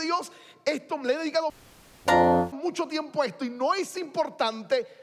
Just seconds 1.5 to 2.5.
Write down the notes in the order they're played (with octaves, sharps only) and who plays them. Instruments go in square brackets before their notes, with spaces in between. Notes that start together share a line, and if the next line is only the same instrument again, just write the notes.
[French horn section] F2 [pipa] D4 F5 A#5